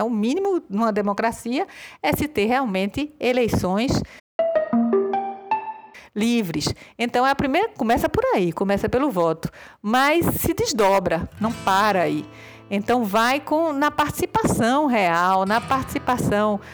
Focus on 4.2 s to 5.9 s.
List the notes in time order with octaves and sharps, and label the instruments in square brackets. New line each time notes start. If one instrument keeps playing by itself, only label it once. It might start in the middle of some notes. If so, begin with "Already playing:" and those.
[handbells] E5
D#5
A#3
G4
G5
A5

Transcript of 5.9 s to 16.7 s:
livres. Então, é a primeira começa por aí, começa pelo voto, mas se desdobra, não para aí. Então, vai com na participação real, na participação,